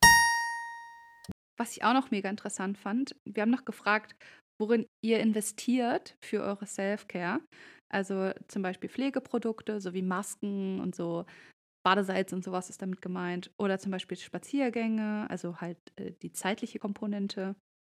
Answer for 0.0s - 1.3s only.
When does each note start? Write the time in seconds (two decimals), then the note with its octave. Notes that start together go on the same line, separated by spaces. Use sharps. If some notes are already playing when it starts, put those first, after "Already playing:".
0.03 A#5